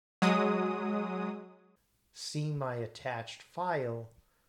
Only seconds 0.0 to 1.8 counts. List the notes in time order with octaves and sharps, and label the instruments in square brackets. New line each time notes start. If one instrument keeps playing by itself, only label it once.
[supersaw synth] F#3 G#3 D#6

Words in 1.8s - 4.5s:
See my attached file